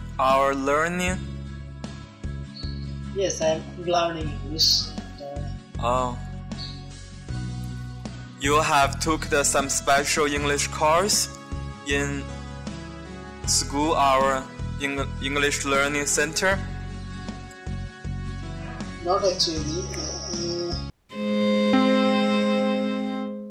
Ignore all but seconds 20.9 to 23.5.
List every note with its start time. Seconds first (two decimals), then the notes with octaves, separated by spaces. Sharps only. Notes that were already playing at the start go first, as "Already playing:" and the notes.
21.15 G#3 C5
21.73 C4